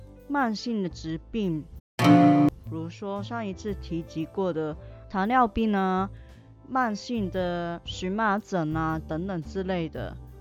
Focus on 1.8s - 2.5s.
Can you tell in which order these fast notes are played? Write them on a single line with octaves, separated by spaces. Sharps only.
B2 F3 D3